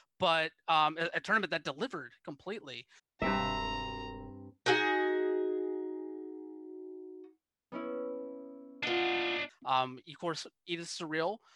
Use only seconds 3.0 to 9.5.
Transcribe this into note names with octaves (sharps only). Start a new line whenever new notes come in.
E1 G2 C4 E5 A#5
D#4 F#4 G#4 F#5
B3 C#4 E4
D4 F4 D#5 F#5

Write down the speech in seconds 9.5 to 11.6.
Um, of course, Edith Surreal